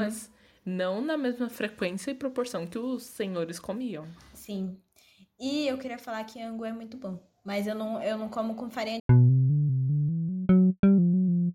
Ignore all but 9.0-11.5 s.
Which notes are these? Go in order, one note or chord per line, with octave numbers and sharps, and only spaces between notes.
B2
C3
D3
C3
D3
E3
F#3
F#3
G3
F3
F#3
F3